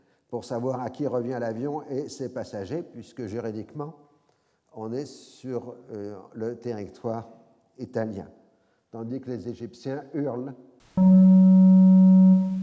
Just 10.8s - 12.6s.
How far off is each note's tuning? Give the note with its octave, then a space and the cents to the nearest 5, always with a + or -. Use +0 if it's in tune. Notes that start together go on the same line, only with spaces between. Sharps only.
F#3 +25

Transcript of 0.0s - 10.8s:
pour savoir à qui revient l'avion et ses passagers, puisque juridiquement, on est sur euh, le territoire italien, tandis que les Égyptiens hurlent